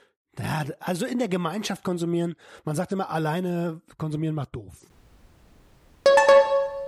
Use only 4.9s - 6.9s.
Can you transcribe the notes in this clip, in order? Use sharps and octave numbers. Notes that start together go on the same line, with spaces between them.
C#5
A5
C#5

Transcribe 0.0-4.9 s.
ja, also in der Gemeinschaft konsumieren. Man sagt immer, alleine konsumieren macht doof.